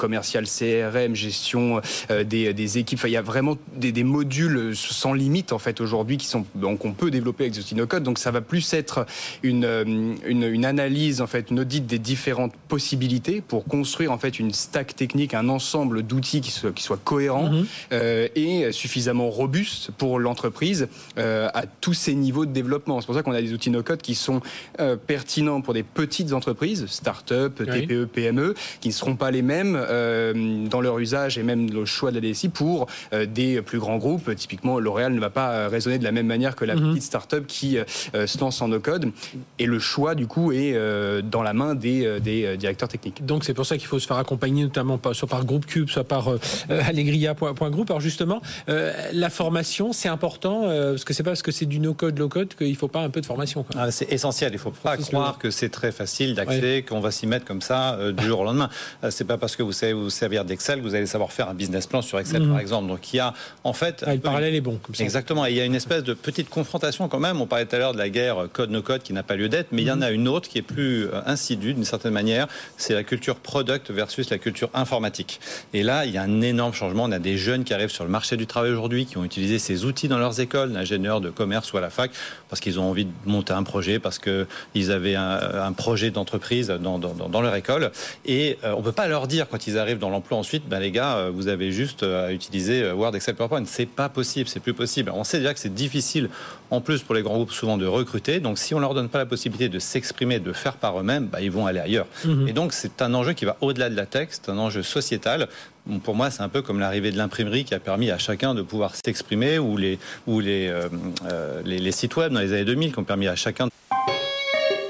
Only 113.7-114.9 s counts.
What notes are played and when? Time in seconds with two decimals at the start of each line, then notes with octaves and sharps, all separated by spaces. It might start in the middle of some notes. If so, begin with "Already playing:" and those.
113.91 G5 C6
114.09 C#5
114.54 D#5
114.70 G4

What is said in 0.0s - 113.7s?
commerciale, CRM, gestion des, des équipes. Enfin, il y a vraiment des des modules sans limite en fait aujourd'hui qui sont donc on peut développer avec Code. Donc ça va plus être une, euh, une, une, analyse en fait, une audit des différentes possibilités pour construire en fait une stack technique, un ensemble d'outils qui soit, qui soit cohérent mhm. euh, et suffisamment robuste pour l'entreprise euh, à tous ces niveaux de développement. C'est pour ça qu'on a des outils no-code qui sont euh, pertinents pour des petites entreprises, start-up, TPE, PME, qui ne seront pas les mêmes dans leur usage et même le choix de la DSI pour des plus groupes. Typiquement, L'Oréal ne va pas euh, raisonner de la même manière que la mhm. petite start-up qui euh, se lance en no-code. Et le choix, du coup, est euh, dans la main des, des directeurs techniques. Donc, c'est pour ça qu'il faut se faire accompagner, notamment soit par Groupe Cube, soit par Allegria.group. Alors, justement, la formation, c'est important, parce que c'est pas parce que c'est du no-code, low-code qu'il ne faut pas un peu de formation. Ah, c'est essentiel. Il ne faut pas croire que c'est très facile d'accès, qu'on va s'y mettre comme ça du jour au lendemain. c'est pas parce que vous savez vous servir d'Excel que vous allez savoir faire un business plan sur Excel, mhm. par exemple. Donc, il y a en fait. Ah, le parallèle est bon, comme ça. Exactement. Et il y a une espèce de petite confrontation quand même. On parlait tout à l'heure de la guerre code-no-code qui n'a pas lieu d'être, mais il y en a une autre qui est plus euh, insidue d'une certaine manière. C'est la culture product versus la culture informatique. Et là, il y a un énorme changement. On a des jeunes qui arrivent sur le marché du travail aujourd'hui, qui ont utilisé ces outils dans leurs écoles, d'ingénieurs de commerce ou à la fac, parce qu'ils ont envie de monter un projet, parce qu'ils avaient un, projet d'entreprise dans, dans, leur école. Et euh, on peut pas leur dire quand ils arrivent dans l'emploi ensuite, ben les gars, euh, vous avez juste à utiliser Word, Excel, PowerPoint. C'est pas possible, c'est plus possible. On sait déjà que c'est difficile, en plus pour les grands groupes souvent de recruter. Donc si on leur donne pas la possibilité de s'exprimer, de faire par eux-mêmes, bah, ils vont aller ailleurs. Mhm. Et donc c'est un enjeu qui va au-delà de la texte, un enjeu sociétal pour moi, c'est un peu comme l'arrivée de l'imprimerie qui a permis à chacun de pouvoir s'exprimer, ou les ou les, euh, euh, les, les sites web dans les années 2000 qui ont permis à chacun de